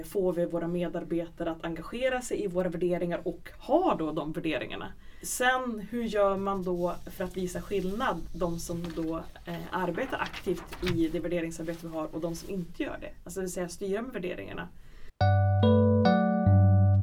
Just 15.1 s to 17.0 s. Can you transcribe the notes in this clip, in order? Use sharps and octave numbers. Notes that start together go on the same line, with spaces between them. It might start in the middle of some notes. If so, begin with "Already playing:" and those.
G2 D5 F#5
A3 B4 D5
F#3 D5 F#5
G2